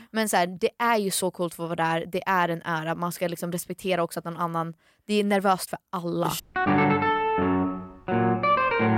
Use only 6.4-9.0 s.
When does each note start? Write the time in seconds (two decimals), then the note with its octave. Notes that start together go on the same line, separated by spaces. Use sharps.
6.56 F#4
6.66 G2 D3 F#3 G4
6.78 A4
6.90 A4
7.02 A4
7.38 F#2 F#3
8.08 A#2 F#3
8.43 D5
8.57 C5
8.71 A#4
8.79 A2 F#3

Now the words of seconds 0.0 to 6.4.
Men så här, det är ju så coolt för att vara där, det är en ära, man ska liksom respektera också att någon annan, det är nervöst för alla.